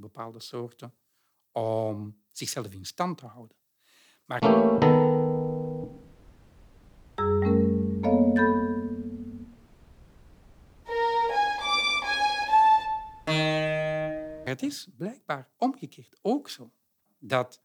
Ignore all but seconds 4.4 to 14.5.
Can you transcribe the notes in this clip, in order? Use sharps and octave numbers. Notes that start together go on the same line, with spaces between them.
E3 A3 A#3 C#4 E4 G4
D#3 B3 A4 A#5
F#2 G3 G#4 E6
G3 A3 C#4 A#4
A#3 B3 A4 C#5 D#5 F5
A4 B5 G6 A6
A#4
G#5
D6
G#5
A5
D#3